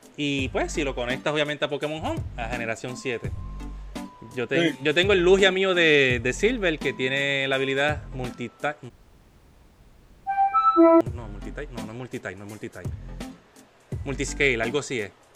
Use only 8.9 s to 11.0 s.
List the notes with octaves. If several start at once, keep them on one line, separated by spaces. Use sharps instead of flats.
G5
E6
E4